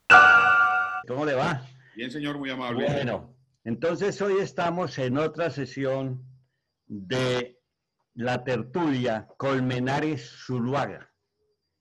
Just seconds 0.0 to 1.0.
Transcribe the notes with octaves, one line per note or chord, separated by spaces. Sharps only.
F#5 D6 F6 F#6 E7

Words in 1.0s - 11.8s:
¿Cómo le va? Bien, señor, muy amable. Bueno, entonces hoy estamos en otra sesión de la tertulia Colmenares Zuluaga.